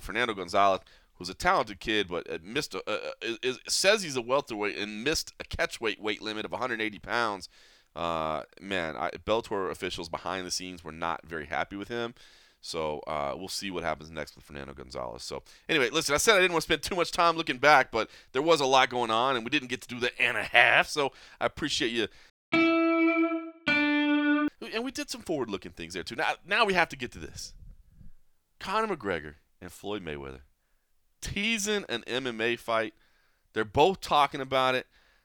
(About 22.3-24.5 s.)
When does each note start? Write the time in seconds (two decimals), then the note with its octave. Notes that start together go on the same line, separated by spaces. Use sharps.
22.53 E4
23.68 D4